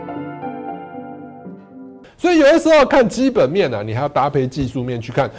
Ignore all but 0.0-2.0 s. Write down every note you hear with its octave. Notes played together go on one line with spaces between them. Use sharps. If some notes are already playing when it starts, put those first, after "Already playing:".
Already playing: D3 F3 F4 A4 B4
F5
D3
B3 G5
F3 F5
B3
B3
G3
C4